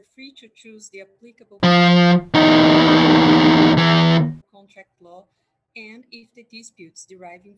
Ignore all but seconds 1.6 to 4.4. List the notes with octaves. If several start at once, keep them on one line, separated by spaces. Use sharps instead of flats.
F3
E2 D#4
E2 E3